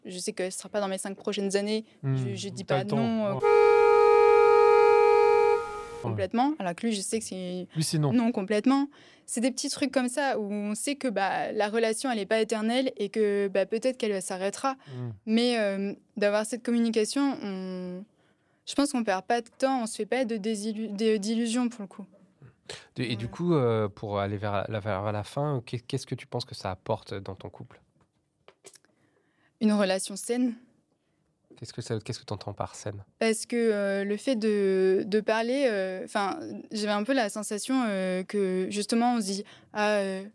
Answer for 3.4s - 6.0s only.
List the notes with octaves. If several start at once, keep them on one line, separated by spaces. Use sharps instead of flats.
G#4 A#4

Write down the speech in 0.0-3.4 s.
Je sais que ce sera pas dans mes cinq prochaines années. Hmm. Je, je dis pas non euh, Ouais.